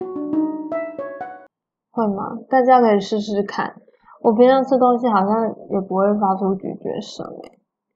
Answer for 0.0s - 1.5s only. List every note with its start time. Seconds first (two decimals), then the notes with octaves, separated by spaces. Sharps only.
0.01 F#4
0.16 D4
0.33 D#4
0.72 E5
0.99 C#5
1.21 F#5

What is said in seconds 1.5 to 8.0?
会吗？大家可以试试看。我平常吃东西好像也不会发出咀嚼声诶。